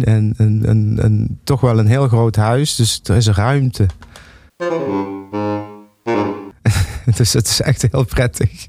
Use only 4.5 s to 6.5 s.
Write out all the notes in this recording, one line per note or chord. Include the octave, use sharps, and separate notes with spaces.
F3
E3
C#3
G2
G#2
A#2
G#2
G2